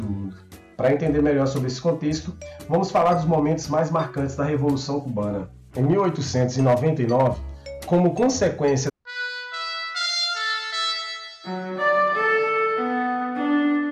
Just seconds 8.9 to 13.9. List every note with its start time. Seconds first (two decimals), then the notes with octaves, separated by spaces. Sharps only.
9.07 B4
9.52 E5
9.95 F5
10.36 A4
10.72 E5
11.44 F#3
11.78 D5
12.14 A4
12.76 B3
13.35 D4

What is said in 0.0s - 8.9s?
mundo. Para entender melhor sobre esse contexto, vamos falar dos momentos mais marcantes da Revolução Cubana. Em 1899, como consequência